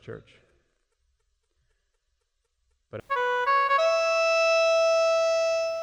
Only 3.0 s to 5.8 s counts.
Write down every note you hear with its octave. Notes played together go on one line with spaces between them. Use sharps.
C#5
B4
C#5
C#5
E5